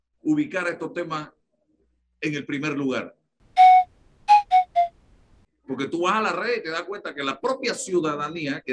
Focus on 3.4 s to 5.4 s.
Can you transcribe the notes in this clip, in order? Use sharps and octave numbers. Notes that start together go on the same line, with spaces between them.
F#5
G#5
F#5
F5